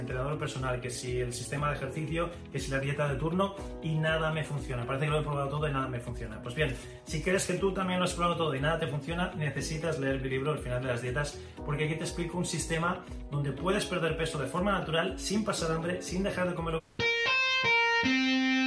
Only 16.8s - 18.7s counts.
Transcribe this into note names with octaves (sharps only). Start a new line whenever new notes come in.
A#4
C5
A#4
C4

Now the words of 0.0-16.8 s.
entrenador personal, que si el sistema de ejercicio, que si la dieta de turno y nada me funciona funciona. Parece que lo he probado todo y nada me funciona. Pues bien, si crees que tú también lo has probado todo y nada te funciona, necesitas leer mi libro El final de las dietas, porque aquí te explico un sistema donde puedes perder peso de forma natural, sin pasar hambre, sin dejar de comer lo